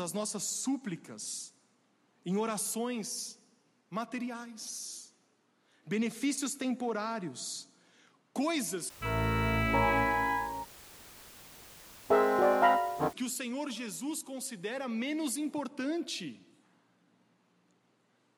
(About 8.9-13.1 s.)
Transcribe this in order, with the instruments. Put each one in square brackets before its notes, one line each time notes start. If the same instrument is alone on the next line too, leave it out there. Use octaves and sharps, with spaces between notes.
[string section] A1 [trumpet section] A3 A#4 [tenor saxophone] E4
[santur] C#4 A#4 [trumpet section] G#5 B5
[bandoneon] G#3 C4 [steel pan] G#4 A#4 E5
[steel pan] F#4 D5
F5 A#5 B5
[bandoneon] F2 D3 D#3